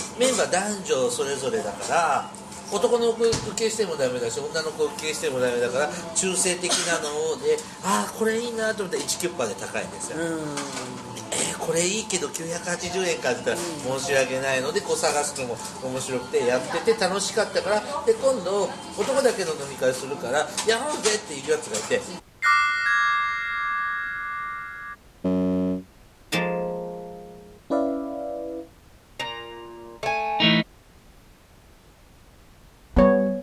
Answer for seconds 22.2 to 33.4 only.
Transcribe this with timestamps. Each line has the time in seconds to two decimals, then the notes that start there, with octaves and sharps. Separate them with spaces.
22.42 D6 F6 F#6 A#6 C7
22.86 G#6
25.24 F#2
26.32 F3 G#3 A#3 A#4 A5
27.70 C#4 E4 B4 D5 E5 F5
29.20 A#2 A#5
30.03 A3 G#5
30.40 E3 A3 D#4
32.97 G3 B3 C#5